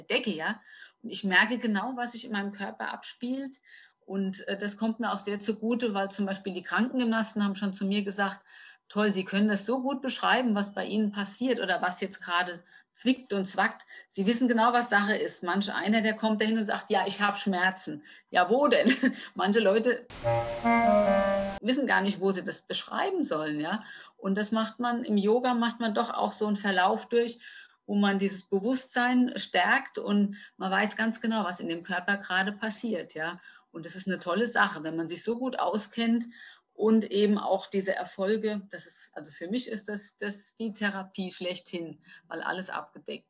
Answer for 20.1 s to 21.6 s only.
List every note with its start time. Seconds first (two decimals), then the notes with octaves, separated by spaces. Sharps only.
20.25 A#2
20.64 A#3
20.85 G#3
21.05 G3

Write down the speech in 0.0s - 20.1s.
Decke, ja. Und ich merke genau, was sich in meinem Körper abspielt. Und äh, das kommt mir auch sehr zugute, weil zum Beispiel die Krankengymnasten haben schon zu mir gesagt, toll, Sie können das so gut beschreiben, was bei Ihnen passiert oder was jetzt gerade zwickt und zwackt. Sie wissen genau, was Sache ist. Manch einer, der kommt dahin und sagt, ja, ich habe Schmerzen. Ja, wo denn? Manche Leute